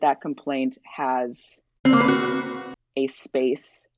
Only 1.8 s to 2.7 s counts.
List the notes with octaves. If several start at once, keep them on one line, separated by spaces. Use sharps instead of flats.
C4
A#3
B4
F#4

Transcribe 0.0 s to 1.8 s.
that complaint has